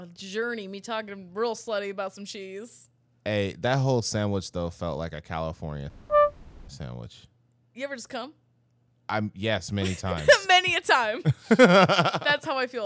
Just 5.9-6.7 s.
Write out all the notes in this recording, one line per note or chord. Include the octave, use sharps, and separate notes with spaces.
D5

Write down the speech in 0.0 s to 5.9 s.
a journey, me talking real slutty about some cheese. Hey, that whole sandwich though felt like a California